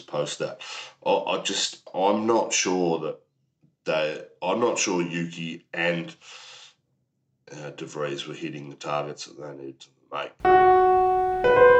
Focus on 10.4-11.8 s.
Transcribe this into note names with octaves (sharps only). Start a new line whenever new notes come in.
F#4
B4
C5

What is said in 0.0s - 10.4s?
Post that, I, I just I'm not sure that they. I'm not sure Yuki and uh, were hitting the targets that they needed to make.